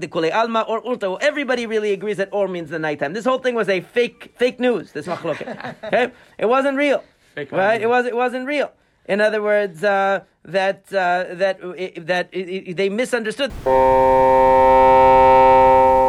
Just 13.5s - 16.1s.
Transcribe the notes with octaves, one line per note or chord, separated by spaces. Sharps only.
C3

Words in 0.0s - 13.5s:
the Kule Alma or Urta. Everybody really agrees that or means the nighttime. This whole thing was a fake, fake news. This machloket. okay, it wasn't real. Fake right? It was. It wasn't real. In other words, uh, that uh, that that they misunderstood.